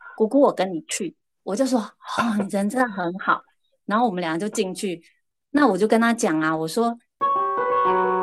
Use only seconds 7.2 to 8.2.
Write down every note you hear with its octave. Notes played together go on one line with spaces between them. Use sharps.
C#5
G4
B4
C#5
F#3
B4